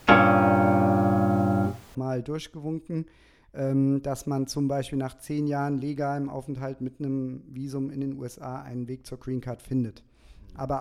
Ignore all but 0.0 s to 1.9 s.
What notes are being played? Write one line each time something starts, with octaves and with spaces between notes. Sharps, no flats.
G2 A#2 C#4